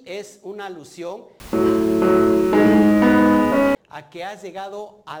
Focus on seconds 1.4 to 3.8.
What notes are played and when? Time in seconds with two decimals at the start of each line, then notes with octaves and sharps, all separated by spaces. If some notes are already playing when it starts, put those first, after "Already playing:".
1.53 A2 F#3
2.02 F#3
2.53 G#2 G#3
2.64 A2
2.75 G#2
3.02 B3
3.52 C#4